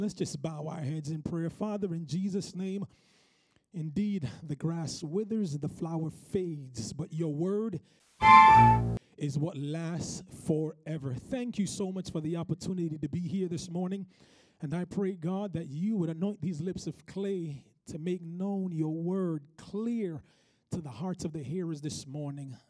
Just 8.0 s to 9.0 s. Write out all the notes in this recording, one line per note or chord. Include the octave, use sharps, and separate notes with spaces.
A5 C6 D6
A#1